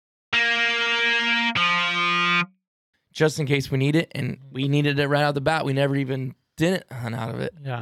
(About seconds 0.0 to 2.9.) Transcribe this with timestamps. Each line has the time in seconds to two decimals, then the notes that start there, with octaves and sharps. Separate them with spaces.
0.34 A#3
1.57 F3